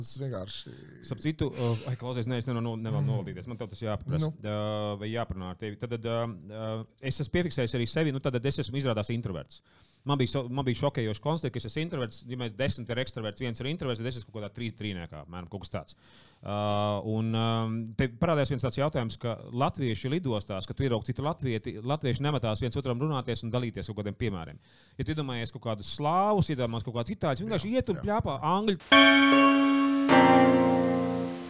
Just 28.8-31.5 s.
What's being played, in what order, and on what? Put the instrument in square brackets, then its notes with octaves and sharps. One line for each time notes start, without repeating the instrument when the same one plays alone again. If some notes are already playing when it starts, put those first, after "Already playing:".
[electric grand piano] C#4 E5 A6 [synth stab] C#6 G6 D7
[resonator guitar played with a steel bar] C#5
F2 A#2 C4